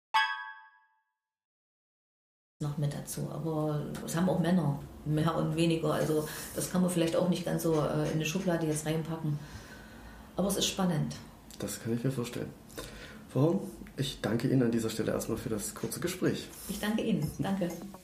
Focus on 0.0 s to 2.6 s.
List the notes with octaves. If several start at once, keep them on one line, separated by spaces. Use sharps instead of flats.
A5 B5 C#6 D#6 G6 G#6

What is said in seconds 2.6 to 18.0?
noch mit dazu. Aber es haben auch Männer, mehr und weniger. Also das kann man vielleicht auch nicht ganz so äh, in eine Schublade jetzt reinpacken. Aber es ist spannend. Das kann ich mir vorstellen. Frau ich danke Ihnen an dieser Stelle erstmal für das kurze Gespräch. Ich danke Ihnen. Danke.